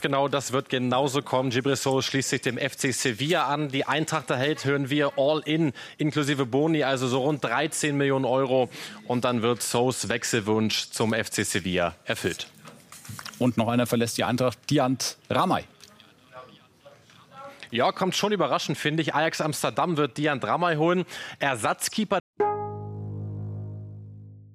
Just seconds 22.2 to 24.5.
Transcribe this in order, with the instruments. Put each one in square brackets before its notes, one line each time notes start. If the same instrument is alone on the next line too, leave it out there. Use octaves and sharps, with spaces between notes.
[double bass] G#1 [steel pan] G#4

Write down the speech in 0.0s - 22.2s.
genau, das wird genauso kommen. Gibrissot schließt sich dem FC Sevilla an. Die Eintracht erhält, hören wir, all in, inklusive Boni, also so rund 13 Millionen Euro. Und dann wird Sos Wechselwunsch zum FC Sevilla erfüllt. Und noch einer verlässt die Eintracht, Diant Ramay. Ja, kommt schon überraschend, finde ich. Ajax Amsterdam wird Dian Ramay holen. Ersatzkeeper